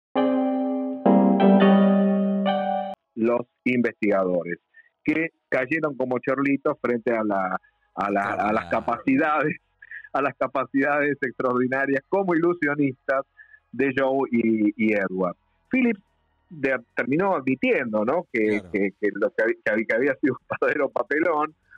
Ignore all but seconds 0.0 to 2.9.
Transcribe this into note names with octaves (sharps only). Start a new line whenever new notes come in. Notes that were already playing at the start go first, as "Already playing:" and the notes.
C4 G#4 D5 G5
G3 A#3 C4 E4 G#4
G3 B3 A4 E5 G5
G3 C#5 D#5 F6 F#6 A6
D5 F#5 G5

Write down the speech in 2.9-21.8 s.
los investigadores, que cayeron como chorlitos frente a, la, a, la, a las capacidades a las capacidades extraordinarias como ilusionistas de Joe y, Edward. Phillips terminó admitiendo ¿no? que, lo que, había sido un verdadero papelón.